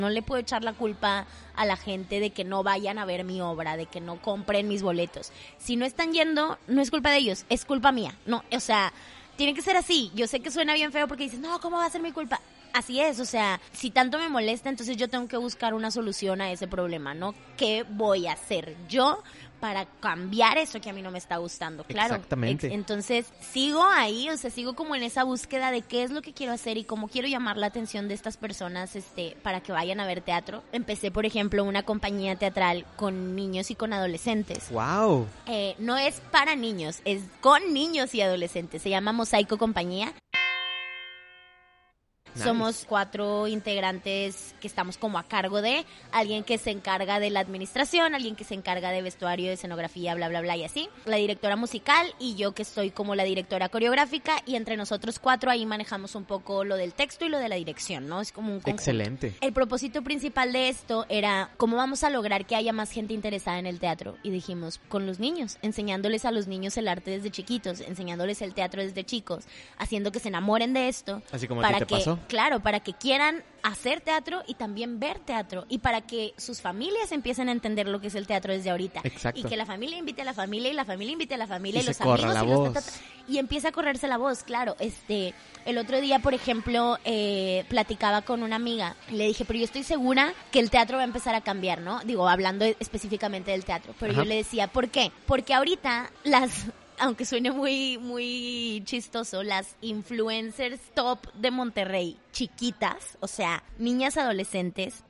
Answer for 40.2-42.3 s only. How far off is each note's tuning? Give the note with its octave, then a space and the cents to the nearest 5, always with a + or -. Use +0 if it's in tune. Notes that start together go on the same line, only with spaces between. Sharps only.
F#4 -35 C5 +0